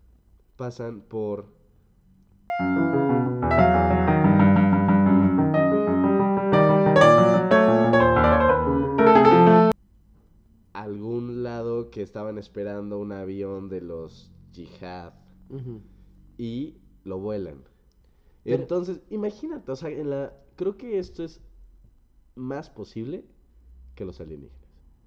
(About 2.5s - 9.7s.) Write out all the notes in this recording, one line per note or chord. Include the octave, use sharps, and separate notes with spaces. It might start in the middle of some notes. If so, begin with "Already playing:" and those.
Already playing: F5
F#2
E3
C#3
B2
B2
E2
E5
F#3 F5
E2
F#3
D#3
G2
G2
G2
G2
G2
F#2
F#2
D#3
F#2 D#5
G#3
F#2
G3
G3
G3
D#3 D5
G3
D#3
C#5
A#2 D5
F#3
F#3
A3 C#5
A#2
A#2
C#5
D#2 C5
D#2
D5
D#2 C#5
C5
D#2 B4
C#3
C#3
A3 A#4
A4
C3 G#4
A4
F3
A3